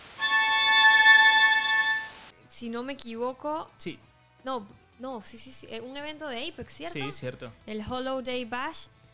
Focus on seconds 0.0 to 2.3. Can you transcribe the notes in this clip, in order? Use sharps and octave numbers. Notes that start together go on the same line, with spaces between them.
A5 C#6 A6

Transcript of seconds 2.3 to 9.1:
si no me equivoco, Sí, no, no, sí, sí, sí, eh, un evento de Apex, ¿cierto? sí, cierto. El Hollow Day Bash,